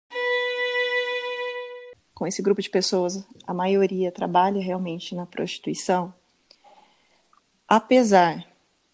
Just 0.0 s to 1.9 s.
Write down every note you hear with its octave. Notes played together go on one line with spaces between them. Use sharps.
B4